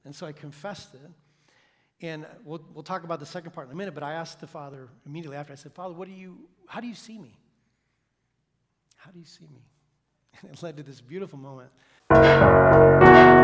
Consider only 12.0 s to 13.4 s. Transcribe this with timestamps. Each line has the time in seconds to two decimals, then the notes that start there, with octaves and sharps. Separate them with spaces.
12.10 F#1
12.41 F#2
12.71 F#1
13.01 E2 F#4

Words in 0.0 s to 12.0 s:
And so I confessed it. And we'll, we'll talk about the second part in a minute, but I asked the Father immediately after, I said, Father, what do you, how do you see me? How do you see me? And it led to this beautiful moment